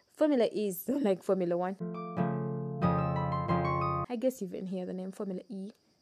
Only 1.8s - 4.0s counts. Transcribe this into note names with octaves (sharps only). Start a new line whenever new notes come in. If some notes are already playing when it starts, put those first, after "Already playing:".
Already playing: F3 A3
D6
C#3 F3 A3
F2 C#3 F3 D#6
E6
B5
C6
F2 C#3 F3 C6
C#6
D#6